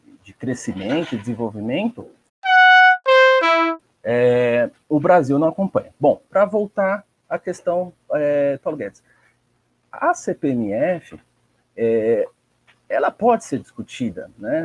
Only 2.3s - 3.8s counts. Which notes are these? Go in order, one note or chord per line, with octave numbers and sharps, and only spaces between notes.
F#5
C5
E4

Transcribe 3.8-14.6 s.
é, o Brasil não acompanha. Bom, para voltar à questão, é, Paulo Guedes, a CPMF, é, ela pode ser discutida, né?